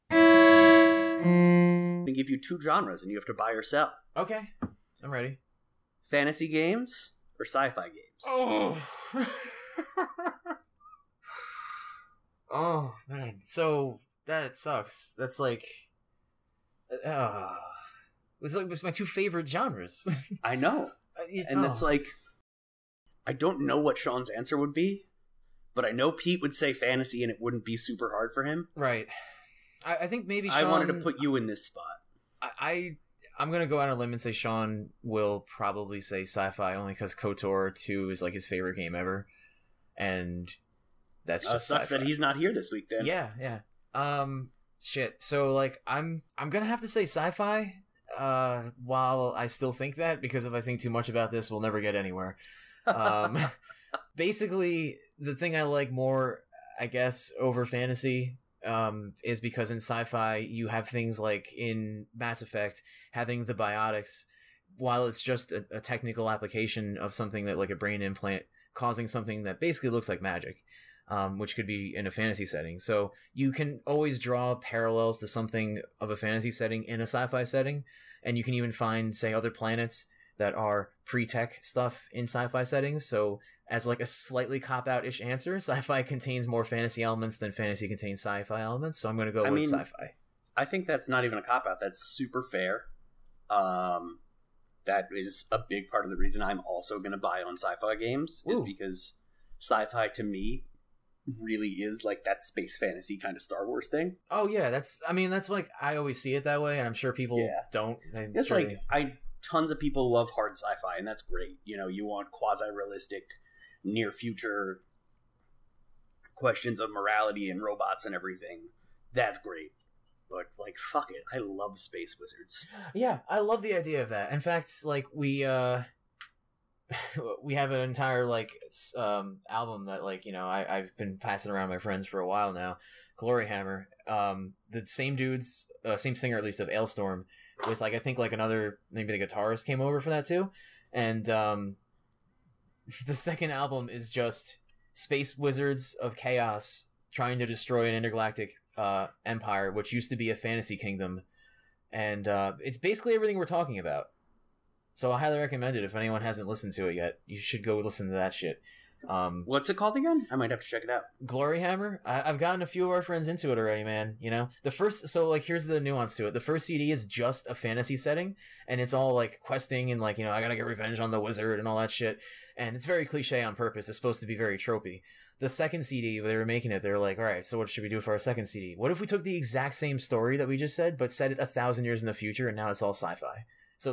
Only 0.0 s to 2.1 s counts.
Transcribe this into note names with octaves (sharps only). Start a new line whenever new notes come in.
E4 C#5
F3